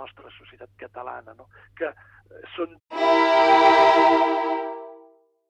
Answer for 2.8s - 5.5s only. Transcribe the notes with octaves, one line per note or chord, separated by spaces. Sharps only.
E4 G4 A#4